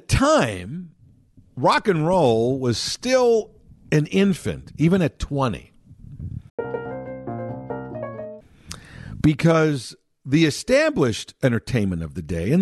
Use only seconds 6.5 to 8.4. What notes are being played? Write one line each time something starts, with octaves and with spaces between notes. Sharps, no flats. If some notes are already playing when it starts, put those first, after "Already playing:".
A#4
C2
A#4
C2
C5
C2 C5
A#2
C5
C2
C2 A#4
A#2 D#5
C#5
A3
D#5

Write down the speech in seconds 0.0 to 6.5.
time, rock and roll was still an infant, even at 20,